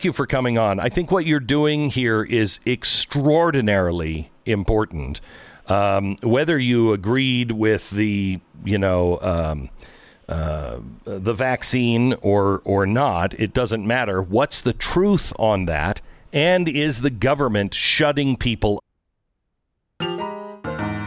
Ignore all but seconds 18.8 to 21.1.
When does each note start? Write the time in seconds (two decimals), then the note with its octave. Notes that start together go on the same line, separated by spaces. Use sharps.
20.00 F3 G4 F7
20.18 G#3 G4 A#5 B5
20.64 D#2 C5
20.79 E2 G#2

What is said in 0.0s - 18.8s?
you for coming on. I think what you're doing here is extraordinarily important. Um, whether you agreed with the, you know, um, uh, the vaccine or or not, it doesn't matter. What's the truth on that? And is the government shutting people